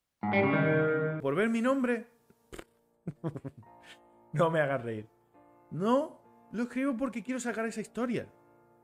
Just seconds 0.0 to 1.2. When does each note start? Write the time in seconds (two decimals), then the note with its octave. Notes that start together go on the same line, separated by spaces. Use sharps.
0.23 G#2
0.33 G3
0.43 C#3
0.53 D#3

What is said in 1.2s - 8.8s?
¿Por ver mi nombre? no me hagas reír. No, lo escribo porque quiero sacar esa historia.